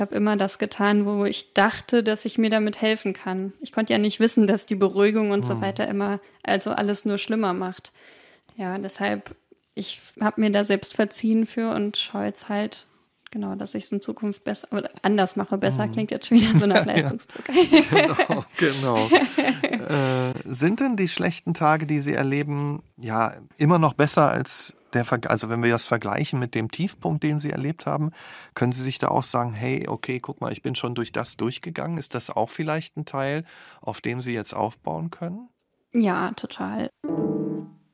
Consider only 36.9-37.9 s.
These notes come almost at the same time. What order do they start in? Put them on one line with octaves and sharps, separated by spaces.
D4 E3 D#3 A3 G3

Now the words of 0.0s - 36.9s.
habe immer das getan, wo ich dachte, dass ich mir damit helfen kann. Ich konnte ja nicht wissen, dass die Beruhigung und mhm. so hm. weiter immer, also alles nur schlimmer macht. Ja, deshalb, ich habe mir da selbst verziehen für und schaue jetzt halt, genau, dass ich es in Zukunft besser oder anders mache. Besser mhm. klingt jetzt schon wieder so nach Leistungsdruck. genau, genau. äh, sind denn die schlechten Tage, die Sie erleben, ja immer noch besser als der, also wenn wir das vergleichen mit dem Tiefpunkt, den Sie erlebt haben, können Sie sich da auch sagen, hey, okay, guck mal, ich bin schon durch das durchgegangen. Ist das auch vielleicht ein Teil, auf dem Sie jetzt aufbauen können? Ja, total.